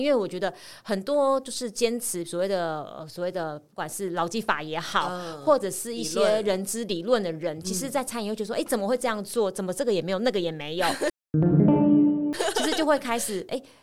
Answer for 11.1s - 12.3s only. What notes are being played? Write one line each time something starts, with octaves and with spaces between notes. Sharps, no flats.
D#3
F3
D3
G#3
D4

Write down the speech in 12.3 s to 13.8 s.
其实就会开始哎。